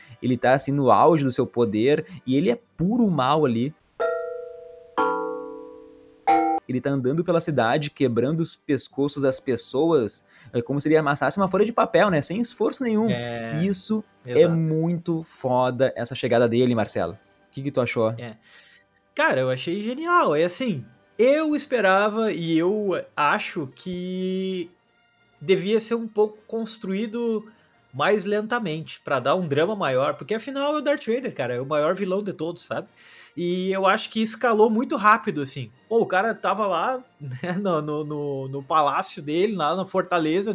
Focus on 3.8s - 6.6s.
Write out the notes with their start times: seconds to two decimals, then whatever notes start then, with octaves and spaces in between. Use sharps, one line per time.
4.00 A#4 B4 E5
4.98 C#4 D#4 A4 B4 B5 C#6
6.27 E4 A#4 B4 F5 G5